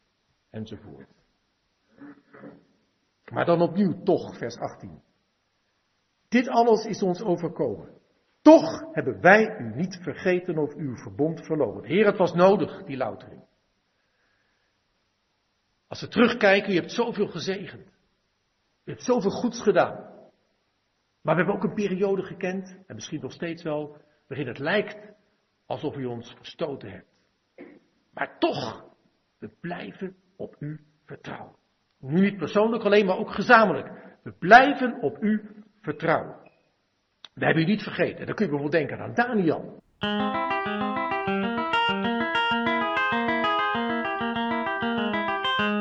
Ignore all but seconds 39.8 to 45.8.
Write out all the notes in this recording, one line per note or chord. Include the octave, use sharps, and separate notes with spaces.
G#3
C4
E4
G4
G#3
C4
E4
G4
G3
A#3
E4
A#4
G3
A#3
E4
A#4
A#3
E4
G#4
C5
A#3
E4
G#4
C5
A#3
E4
G4
A#3
A#3
E4
G4
A#3
G#3
E4
G4
C5
G#3